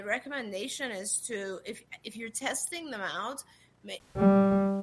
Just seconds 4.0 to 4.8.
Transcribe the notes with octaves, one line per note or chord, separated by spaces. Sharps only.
G3